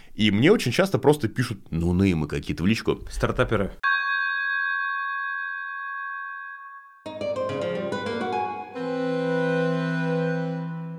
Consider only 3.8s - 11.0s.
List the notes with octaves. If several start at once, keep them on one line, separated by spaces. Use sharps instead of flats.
C#6 G6 G#6
D#4
D5
C5
C#3
F3
G3
B4
A#3
F#4
G#5
E3 C4 B4